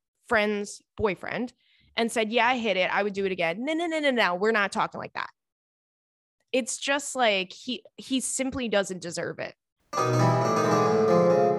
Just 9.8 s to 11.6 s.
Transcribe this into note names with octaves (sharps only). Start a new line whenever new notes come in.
D4
B2 D#3 D#4
D#4
E3 G3 E4
A2 D4
D#3 D#4
E3 G#3
D3 D4
A2
F3 G#3
C#3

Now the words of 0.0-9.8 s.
friend's boyfriend and said, Yeah, I hit it. I would do it again. No, no, no, no, no. We're not talking like that. It's just like he he simply doesn't deserve it.